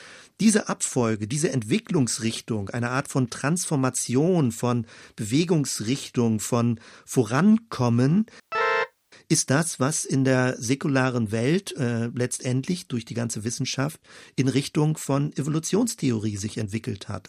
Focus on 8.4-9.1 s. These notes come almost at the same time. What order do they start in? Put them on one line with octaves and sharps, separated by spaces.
E5 A4 A#4 C5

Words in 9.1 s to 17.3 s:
ist das, was in der säkularen Welt äh, letztendlich durch die ganze Wissenschaft in Richtung von Evolutionstheorie sich entwickelt hat.